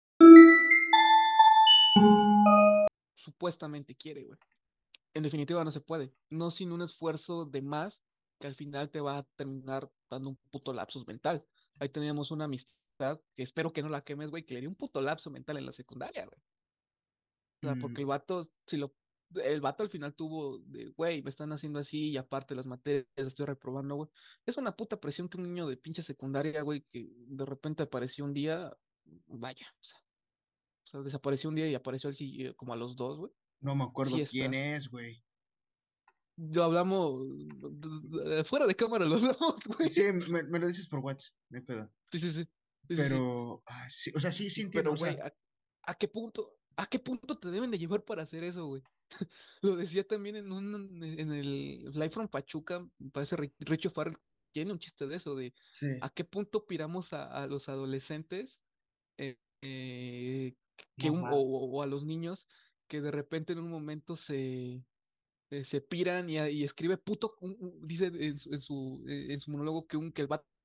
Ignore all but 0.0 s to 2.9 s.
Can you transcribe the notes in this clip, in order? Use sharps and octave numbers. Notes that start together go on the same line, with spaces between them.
E4
B6
C7
A5
A5
F#7
G#3
D#5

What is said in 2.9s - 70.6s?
supuestamente quiere, güey. En definitiva no se puede, no sin un esfuerzo de más que al final te va a terminar dando un puto lapsus mental. Ahí teníamos una amistad que espero que no la quemes, güey, que le dio un puto lapso mental en la secundaria, güey. O sea, Mm, porque el vato, si lo, el vato al final tuvo de, güey, me están haciendo así y aparte las materias estoy reprobando, güey. Es una puta presión que un niño de pinche secundaria, güey, que de repente apareció un día, vaya, o sea, o sea, desapareció un día y apareció así como a los dos, güey. no me Sí acuerdo quién es, güey. Lo hablamos fuera de cámara, lo hablamos, güey. Sí, me, me lo dices por WhatsApp, no hay pedo. Sí, sí, sí. Sí, sí, sí. Pero, sí, o sea, sí, sí entiendo, Pero, o güey, sea, ¿a, a qué punto, a qué punto te deben de llevar para hacer eso, güey? Lo decía también en un, en el Live from Pachuca, me parece Ri- Richo Farrell tiene un chiste de eso, de sí, a qué punto piramos a, a los adolescentes eh, eh, que un, o, o- a los niños que de repente en un momento se, eh, se piran y, y escribe puto, un- un- dice en su, en su, eh, en su monólogo que, un, que el vato